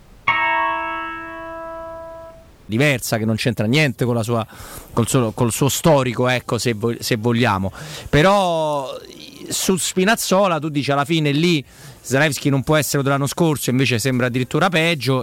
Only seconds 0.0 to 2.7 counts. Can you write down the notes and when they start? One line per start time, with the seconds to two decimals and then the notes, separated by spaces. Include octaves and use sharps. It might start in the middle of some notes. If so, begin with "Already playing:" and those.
0.28 E4 A#5 C#6